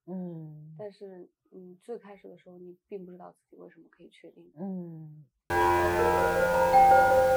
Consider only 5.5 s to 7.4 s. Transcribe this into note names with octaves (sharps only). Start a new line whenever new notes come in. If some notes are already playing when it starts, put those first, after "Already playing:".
Already playing: F2
C6
D#5
A#4
C5
C5
A#5
G5
C5
C5